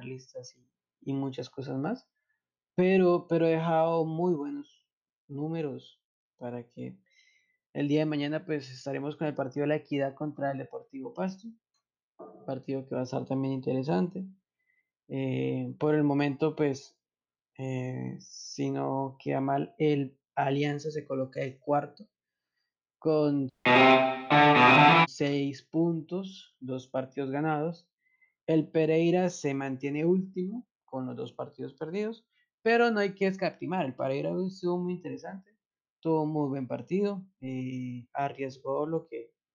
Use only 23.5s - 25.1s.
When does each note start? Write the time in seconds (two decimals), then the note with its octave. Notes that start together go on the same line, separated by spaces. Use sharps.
23.66 B2
23.75 C3
24.32 D3
24.56 B2
24.67 C3
24.77 D3
24.88 E3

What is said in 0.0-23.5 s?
realistas y, y, muchas cosas más. Pero, pero he dejado muy buenos números para que el día de mañana pues estaremos con el partido de la equidad contra el Deportivo Pasto. Partido que va a estar también interesante. Eh, por el momento pues, eh, si no queda mal, el Alianza se coloca el cuarto con